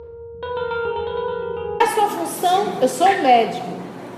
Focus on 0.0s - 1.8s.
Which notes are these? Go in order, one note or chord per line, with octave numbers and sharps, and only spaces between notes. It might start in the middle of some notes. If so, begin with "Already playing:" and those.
Already playing: A#4
B4
A#4
A#4
G#4
A#4
B4
B4
A#4
G4
G#4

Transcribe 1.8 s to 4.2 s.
é a sua função? Eu sou um médico.